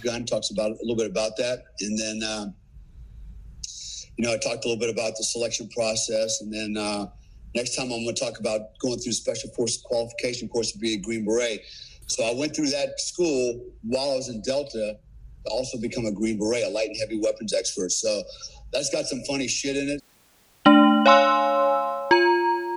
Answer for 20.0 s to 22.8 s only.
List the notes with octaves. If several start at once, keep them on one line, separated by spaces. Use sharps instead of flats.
A3 D4 F#7
C#5 F5 G#5 C6 E6
F4 A#5